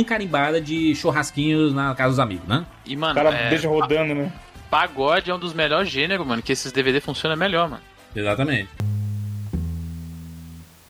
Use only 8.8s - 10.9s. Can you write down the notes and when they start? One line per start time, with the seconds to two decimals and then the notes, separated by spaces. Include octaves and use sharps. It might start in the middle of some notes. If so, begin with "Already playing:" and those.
Already playing: G#2
9.53 E2